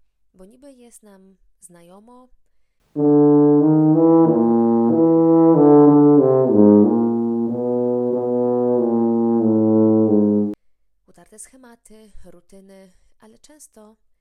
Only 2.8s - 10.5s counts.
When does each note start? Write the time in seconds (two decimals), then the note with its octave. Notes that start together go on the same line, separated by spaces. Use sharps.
2.96 D3
3.61 D#3
3.94 E3
4.26 A#2
4.90 E3
5.55 D3
5.87 D3
6.19 C3
6.52 G#2
6.84 A#2
7.49 B2
8.13 B2
8.78 A#2
9.42 A2
10.07 G#2